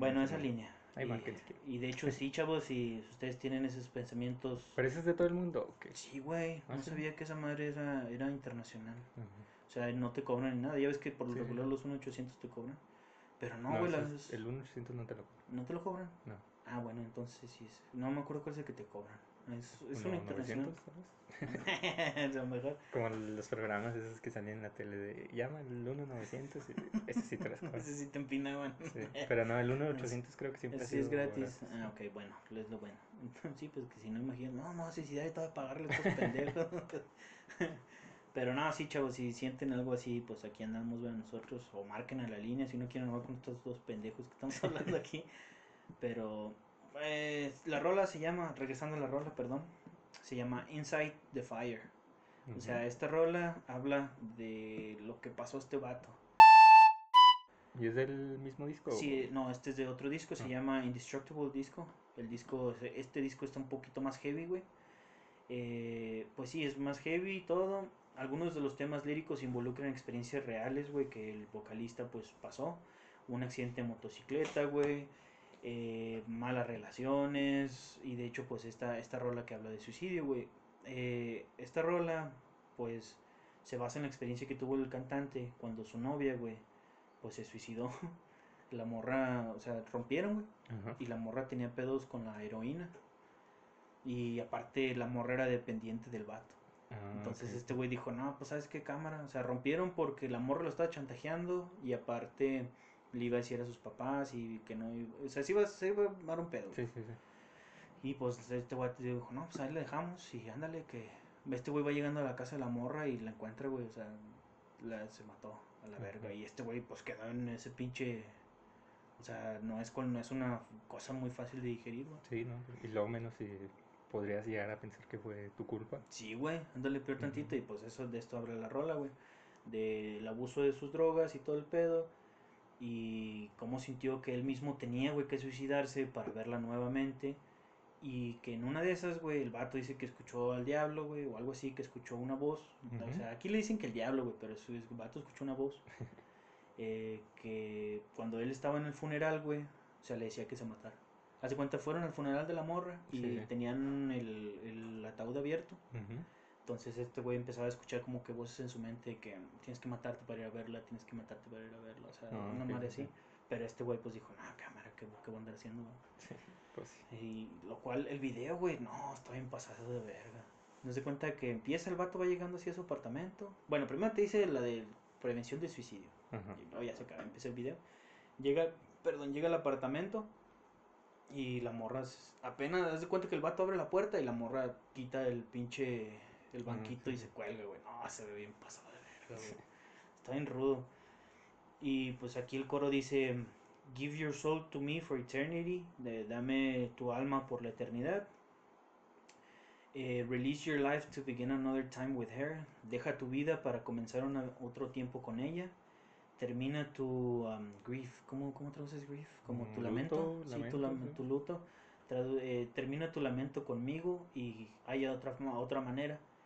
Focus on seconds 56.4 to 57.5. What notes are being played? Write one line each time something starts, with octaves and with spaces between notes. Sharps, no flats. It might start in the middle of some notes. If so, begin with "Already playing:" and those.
Already playing: A5
B5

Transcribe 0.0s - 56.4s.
Bueno, no esa línea. Ahí y, y de hecho, sí, chavos, si ustedes tienen esos pensamientos... ¿Pero ese es de todo el mundo o qué? Sí, güey, ¿Ah, no sabía que esa madre era, era internacional. O sea, no te cobran ni nada. Ya ves que por lo regular los 1800 te cobran. Pero no, No, güey, ese las- el 1800 no te lo cobro. no te lo cobran. No. Ah, bueno, entonces sí es. No me acuerdo cuál es el que te cobran. Es, es una internacional. 900, ¿sabes? a lo mejor. Como los programas esos que salían en la tele de llama al 1900 y ese sí te las cobran. Ese sí te empinaban. Sí, pero no, el 1800 creo que siempre ha Sí, es sido gratis. Ah, ok, bueno, es lo bueno. Sí, pues que si no imaginas, no, no, si de todo pagarle a estos pendejos. Pero no, sí, chavos, si sienten algo así, pues aquí andamos, bueno, nosotros, o marquen a la línea si no quieren hablar con estos dos pendejos que estamos hablando aquí. Pero pues, la rola se llama, regresando a la rola, perdón, se llama Inside the Fire. O sea, esta rola habla de lo que pasó a este vato.